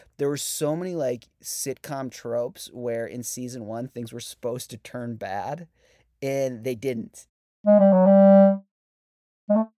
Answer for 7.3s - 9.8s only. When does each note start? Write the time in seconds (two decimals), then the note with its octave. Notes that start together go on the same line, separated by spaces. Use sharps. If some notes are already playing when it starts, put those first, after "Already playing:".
7.67 G#3
7.79 G3
7.92 F#3
8.06 G3
9.49 G#3
9.56 A3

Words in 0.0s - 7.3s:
There were so many like sitcom tropes where in season one things were supposed to turn bad and they didn't.